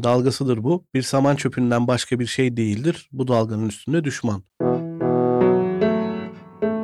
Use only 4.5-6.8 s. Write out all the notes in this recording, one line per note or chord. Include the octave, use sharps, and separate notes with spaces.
B2 E3
B2 E3
F#3
A3
A3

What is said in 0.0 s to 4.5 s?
dalgasıdır bu. Bir saman çöpünden başka bir şey değildir. Bu dalganın üstünde düşman